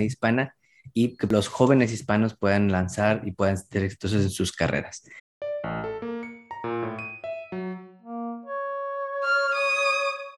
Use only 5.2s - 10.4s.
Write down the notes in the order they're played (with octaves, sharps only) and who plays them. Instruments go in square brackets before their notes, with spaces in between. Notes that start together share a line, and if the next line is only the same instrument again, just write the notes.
[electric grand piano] D5
A1
A4
A#3
C#7
A#5
A#2
A2
D#7
E5
F#3
[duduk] A#3
C#5
[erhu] F6
D#6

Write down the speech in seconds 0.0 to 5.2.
hispana y que los jóvenes hispanos puedan lanzar y puedan ser exitosos en sus carreras.